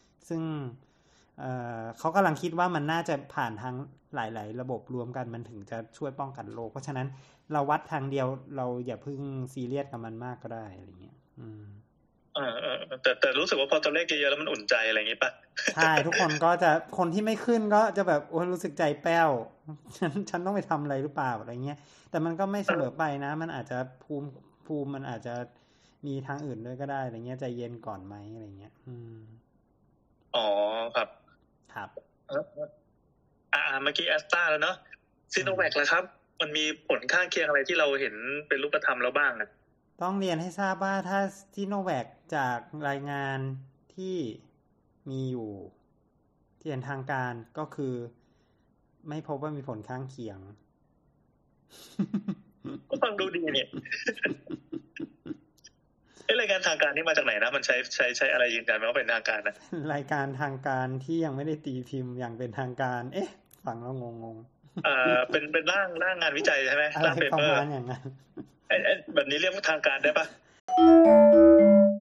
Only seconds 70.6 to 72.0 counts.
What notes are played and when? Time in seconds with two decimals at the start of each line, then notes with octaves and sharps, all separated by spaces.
70.68 F#5
70.78 E4
70.87 E5
71.05 A3 D5
71.33 E4
71.59 G#3